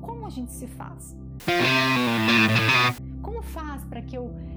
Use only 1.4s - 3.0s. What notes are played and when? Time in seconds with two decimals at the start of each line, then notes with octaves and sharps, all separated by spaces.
1.48 F3
1.59 B2
1.64 C3
1.96 B2
2.06 A#2
2.17 A2
2.27 A#2
2.37 A2
2.48 A2
2.55 A#2
2.59 A2
2.68 C3
2.75 B2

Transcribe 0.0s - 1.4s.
Como a gente se faz?